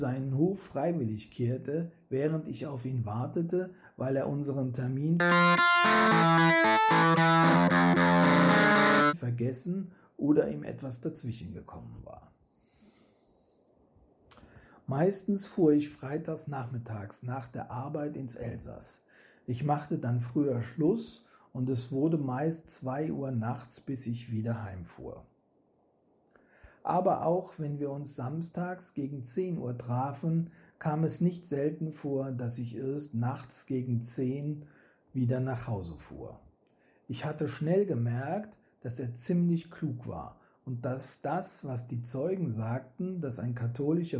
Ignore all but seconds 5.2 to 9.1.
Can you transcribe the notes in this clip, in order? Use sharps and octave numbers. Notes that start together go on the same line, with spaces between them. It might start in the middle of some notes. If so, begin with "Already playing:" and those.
Already playing: F3
F4
F4
A3
E3
E4
A4
E3
E3
F2
F2
F2
D3
G#3
D3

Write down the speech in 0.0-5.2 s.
seinen Hof freiwillig kehrte, während ich auf ihn wartete, weil er unseren Termin